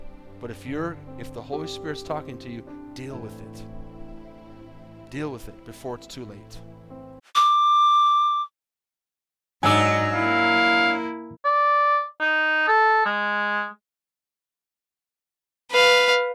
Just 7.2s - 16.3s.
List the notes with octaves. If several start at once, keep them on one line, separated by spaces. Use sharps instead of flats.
D6
G#2 F#3 D4 D#4 D5 G#5 E6
A#3 E4 F5
D5
D#4
A4
G#3
B4 F5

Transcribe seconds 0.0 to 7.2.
But if you're if the Holy Spirit's talking to you, deal with it. Deal with it before it's too late.